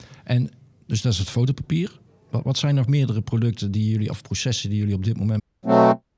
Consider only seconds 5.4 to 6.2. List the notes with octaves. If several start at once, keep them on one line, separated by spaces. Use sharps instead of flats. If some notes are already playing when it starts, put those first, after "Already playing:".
B2 F#3 A3 C4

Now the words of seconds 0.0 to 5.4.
En dus dat is het fotopapier. Wat, wat zijn nog meerdere producten die jullie, of processen die jullie op dit moment